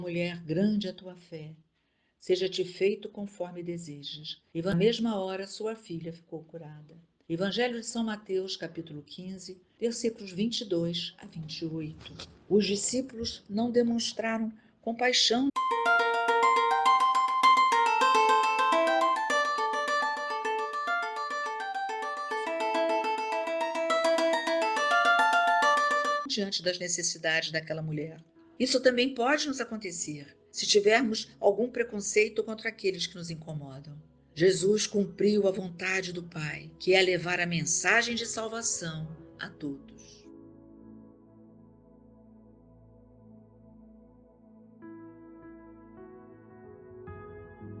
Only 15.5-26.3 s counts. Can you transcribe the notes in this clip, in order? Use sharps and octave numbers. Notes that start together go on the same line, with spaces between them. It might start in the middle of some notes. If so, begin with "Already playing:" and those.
C6
A#4
F5
A#4
F5
A#4
C6
A#4
G5
C6
C6
C6
C6
C6
C6
A#4
A4
C5
A4
C5
A4
C5
E4
G5
C6
A5
D5
D5
A4
D5
D5
A5
D5
A4
A4
D5
D5
F5
A4
D5
D5
A4
G5
G5
A4
D5
D5
A4
E4
A4
E4
A4
A4
A4
E4
E4
A#5
E4
E5
E4
E4
A#5
E4
A4
D5
F5
F5
A5
F5
A5
D5
D5
D5
D5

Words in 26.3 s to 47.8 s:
diante das necessidades daquela mulher. Isso também pode nos acontecer se tivermos algum preconceito contra aqueles que nos incomodam. Jesus cumpriu a vontade do Pai, que é levar a mensagem de salvação a todos.